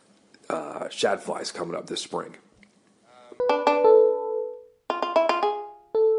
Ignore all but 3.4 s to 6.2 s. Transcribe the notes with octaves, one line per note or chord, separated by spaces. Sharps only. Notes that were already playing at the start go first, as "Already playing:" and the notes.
Already playing: B4
D4
D4
A4
F4
F4
E4
F4
G#4
A4